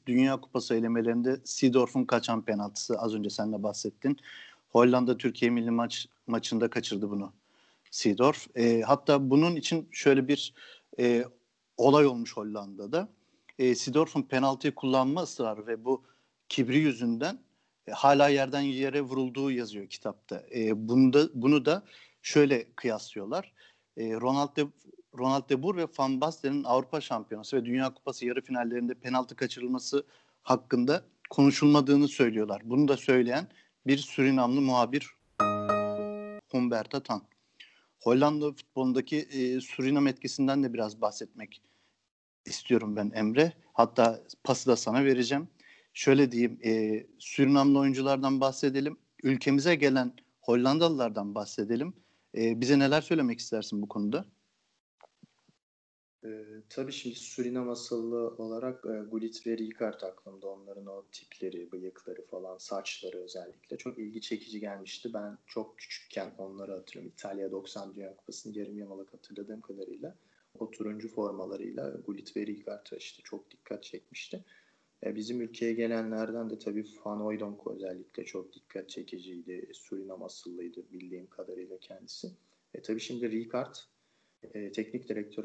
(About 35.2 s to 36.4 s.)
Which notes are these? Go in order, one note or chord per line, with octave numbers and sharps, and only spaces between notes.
G#2 D#5 D#6
G#3 D#5 D#6
G#3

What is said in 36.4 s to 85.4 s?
Humberto Tan. Hollanda futbolundaki e, Surinam etkisinden de biraz bahsetmek istiyorum ben Emre. Hatta pası da sana vereceğim. Şöyle diyeyim, e, Surinamlı oyunculardan bahsedelim. Ülkemize gelen Hollandalılardan bahsedelim. E, bize neler söylemek istersin bu konuda? Ee, tabii şimdi Surinam asıllı olarak e, Gullit ve Ricard aklımda. Onların o tipleri, bıyıkları falan, saçları özellikle çok ilgi çekici gelmişti. Ben çok küçükken onları hatırlıyorum. İtalya 90 Dünya Kupası'nı yarım yamalak hatırladığım kadarıyla o turuncu formalarıyla Gullit ve Ricard işte çok dikkat çekmişti. E, bizim ülkeye gelenlerden de tabii Van Hooijdonk özellikle çok dikkat çekiciydi. Surinam asıllıydı bildiğim kadarıyla kendisi. E tabii şimdi Ricard e, teknik direktör